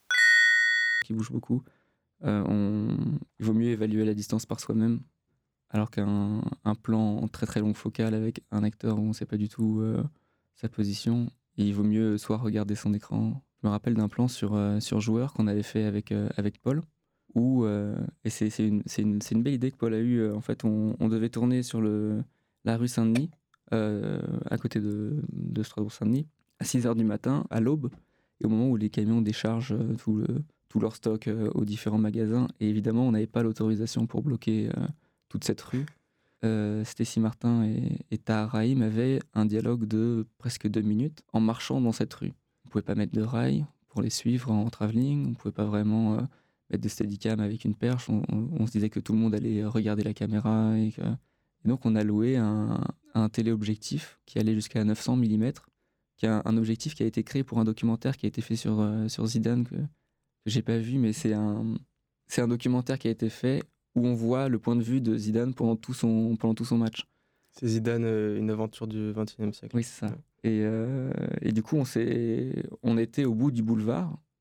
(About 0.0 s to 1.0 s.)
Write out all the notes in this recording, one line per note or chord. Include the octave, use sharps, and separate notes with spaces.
F#6 A#6 B6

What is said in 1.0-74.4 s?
qui bouge beaucoup, on- il vaut mieux évaluer la distance par soi-même. Alors qu'un un plan très très longue focale avec un acteur où on ne sait pas du tout euh, sa position, il vaut mieux soit regarder son écran. Je me rappelle d'un plan sur, euh, sur joueur qu'on avait fait avec, euh, avec Paul. Où, euh, et c'est une, une, une belle idée que Paul a eue. En fait, on, devait tourner sur le, la rue Saint-Denis, à côté de, de Strasbourg-Saint-Denis, à 6 h du matin, à l'aube, et au moment où les camions déchargent tout, le, tout leur stock aux différents magasins. Et évidemment, on n'avait pas l'autorisation pour bloquer toute cette rue. Euh, Stécie Martin et, et Tahar Rahim avaient un dialogue de presque deux minutes en marchant dans cette rue. On pouvait pas mettre de rails pour les suivre en travelling, on pouvait pas vraiment euh, mettre des steadicam avec une perche, on, se disait que tout le monde allait regarder la caméra. Et, donc on a loué un, téléobjectif qui allait jusqu'à 900 mm, qui est un, un objectif qui a été créé pour un documentaire qui a été fait sur, euh, sur Zidane que, que j'ai pas vu, mais c'est un, c'est un documentaire qui a été fait où on voit le point de vue de Zidane pendant tout son, pendant tout son match. C'est Zidane, euh, une aventure du XXIe siècle. Oui, c'est ça. Et, euh, et du coup, on, on était au bout du boulevard,